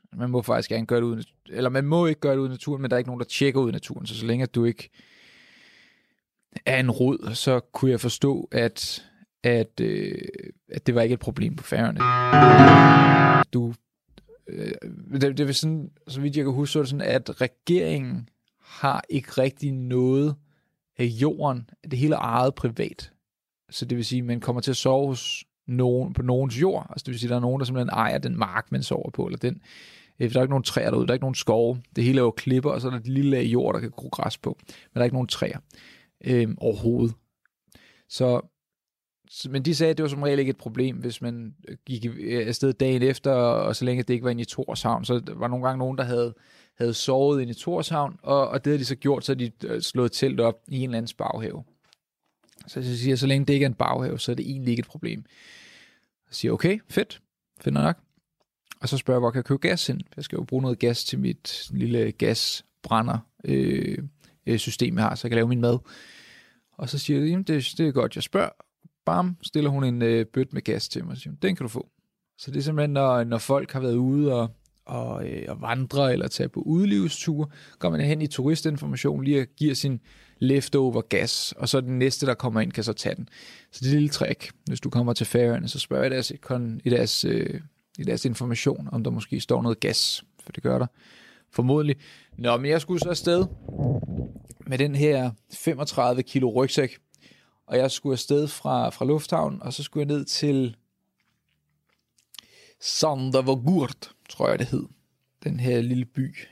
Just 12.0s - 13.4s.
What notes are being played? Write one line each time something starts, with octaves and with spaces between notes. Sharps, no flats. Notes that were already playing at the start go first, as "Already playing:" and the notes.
Already playing: B2
D3
B2
A2
C#3
E3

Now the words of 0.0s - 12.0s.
Man må faktisk gerne gøre det uden, eller man må ikke gøre det ud i naturen, men der er ikke nogen, der tjekker ud i naturen. Så så længe at du ikke er en rod, så kunne jeg forstå, at, at, øh, at det var ikke et problem på færgerne.